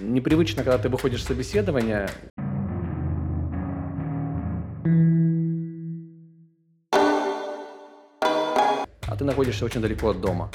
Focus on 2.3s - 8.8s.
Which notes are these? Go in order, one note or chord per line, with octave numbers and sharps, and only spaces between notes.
G1 C#3 G3 A3
F2 A2 F3
E2 G#2 C3 D#3
F#1 D#2 F#3 C#4
D#1 D#3 C#4
E2 A2 F3 G#3
E3
D4 G4 A4
D#3 B4
C#3 G#5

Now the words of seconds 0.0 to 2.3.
непривычно, когда ты выходишь с собеседования,